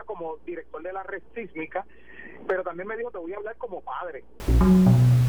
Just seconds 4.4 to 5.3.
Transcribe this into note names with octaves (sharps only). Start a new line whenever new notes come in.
A#1
F#3
B2